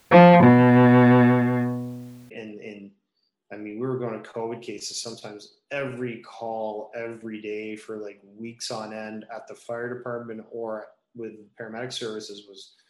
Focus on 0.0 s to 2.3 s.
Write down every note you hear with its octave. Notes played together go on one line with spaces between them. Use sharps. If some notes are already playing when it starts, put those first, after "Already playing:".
F3
B2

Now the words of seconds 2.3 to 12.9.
And, and I mean, we were going to COVID cases sometimes every call every day for like weeks on end at the fire department or with paramedic services was